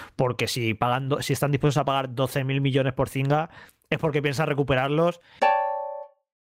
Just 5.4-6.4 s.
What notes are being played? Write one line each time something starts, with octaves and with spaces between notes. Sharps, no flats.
C#5 D5 G5 A5